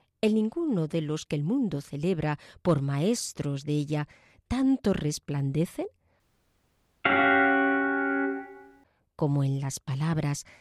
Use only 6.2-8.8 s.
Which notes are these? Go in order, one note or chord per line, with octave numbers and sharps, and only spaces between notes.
C#4 F#4 G4 F5